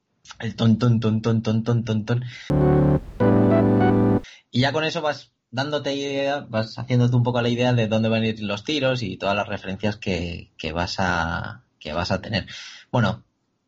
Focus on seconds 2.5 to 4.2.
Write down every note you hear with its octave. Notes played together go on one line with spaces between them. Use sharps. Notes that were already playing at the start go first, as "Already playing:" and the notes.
Already playing: D2 D3 F#3 C4
F#4
A2 G3 B3 D4 B4
E4 E5
F#4 F#5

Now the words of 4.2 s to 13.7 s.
y ya con eso vas dándote idea, vas haciéndote un poco la idea de dónde van a ir los tiros y todas las referencias que, que vas a que vas a tener. Bueno,